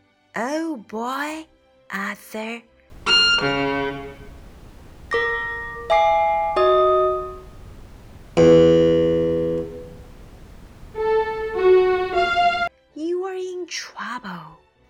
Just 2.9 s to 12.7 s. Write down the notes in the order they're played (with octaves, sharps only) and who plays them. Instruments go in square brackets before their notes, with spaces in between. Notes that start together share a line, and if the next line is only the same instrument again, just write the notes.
[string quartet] F6
C#3
[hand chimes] A#4 D6 A#6
E5 G#5 D6 C7
F#4 D#5 D#6
[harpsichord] E2
[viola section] A4
F#4
F5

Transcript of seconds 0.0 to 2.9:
Oh boy, Arthur,